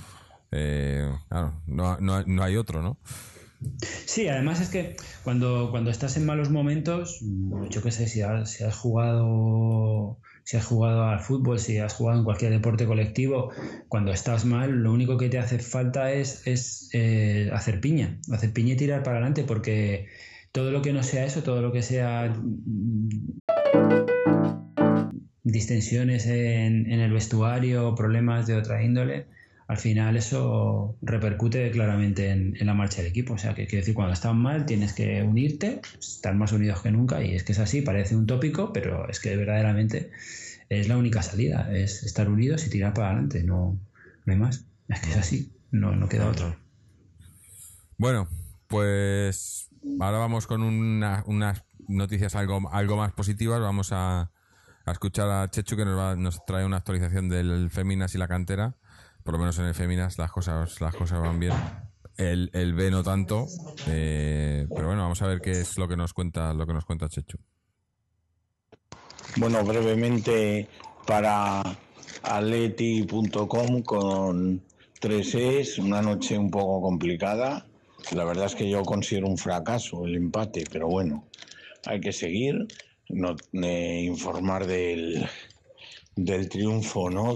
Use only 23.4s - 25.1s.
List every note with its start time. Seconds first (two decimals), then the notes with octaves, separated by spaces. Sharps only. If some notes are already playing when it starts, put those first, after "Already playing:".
23.49 E5
23.57 D5
23.65 C#5
23.73 A2 E3 A3 D4 B4
23.90 B4
24.08 B4
24.25 A2 E3 A3 D4
24.77 A2 E3 A3 D4 D5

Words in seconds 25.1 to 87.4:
distensiones en, en el vestuario, problemas de otra índole, al final eso repercute claramente en, en la marcha del equipo. O sea, que quiero decir, cuando estás mal tienes que unirte, estar más unidos que nunca, y es que es así, parece un tópico, pero es que verdaderamente es la única salida, es estar unidos y tirar para adelante, no, no hay más. Es que es así, no, no queda otro. Bueno, pues ahora vamos con una- unas noticias algo, algo más positivas. Vamos a, a escuchar a Chechu que nos, va- nos trae una actualización del Féminas y la cantera. Por lo menos en el Féminas las cosas, las cosas van bien. El, el B no tanto. eh, pero bueno, vamos a ver qué es lo que nos cuenta, lo que nos cuenta Chechu. Bueno, brevemente para aleti.com con tres es una noche un poco complicada. La verdad es que yo considero un fracaso el empate, pero bueno, hay que seguir, no, eh, informar del, del triunfo, ¿no?